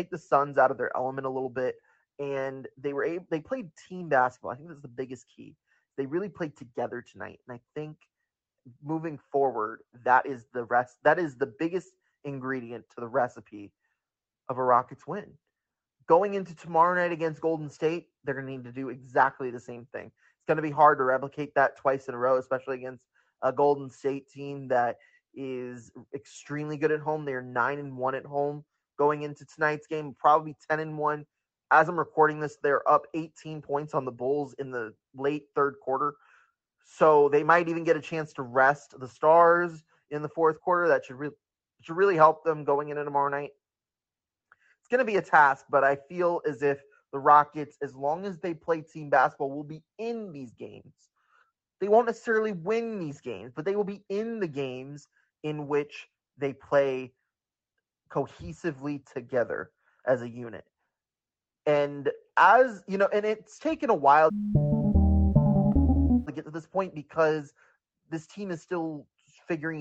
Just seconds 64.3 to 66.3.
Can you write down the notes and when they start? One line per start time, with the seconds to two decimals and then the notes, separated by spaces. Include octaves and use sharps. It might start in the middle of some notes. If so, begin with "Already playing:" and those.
Already playing: G#3
64.55 D3
64.72 A3
64.84 G#3
64.94 D#2 G3
65.35 D3 A3
65.46 G#3
65.55 G3
65.65 G#3
65.75 D#2 C#4
65.89 C4
65.96 C#4
66.10 B3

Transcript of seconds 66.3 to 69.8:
to get to this point because this team is still figuring